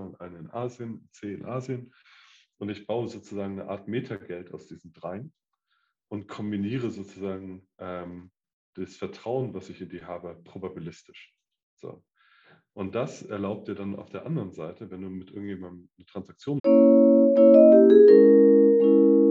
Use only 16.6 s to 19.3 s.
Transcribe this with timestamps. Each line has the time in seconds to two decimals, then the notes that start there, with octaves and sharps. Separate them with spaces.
16.64 A#3 C#4 E4 C#5
17.36 A#3 C#4 E4 C#5
17.54 D#5
17.72 G4
17.90 G#4
18.08 G#3 C#4 E4 A#4
18.80 G#3 C#4 E4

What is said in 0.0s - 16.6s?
und eine in Asien, C in Asien. Und ich baue sozusagen eine Art Metageld aus diesen dreien und kombiniere sozusagen ähm, das Vertrauen, was ich in die habe, probabilistisch. So. Und das erlaubt dir dann auf der anderen Seite, wenn du mit irgendjemandem eine Transaktion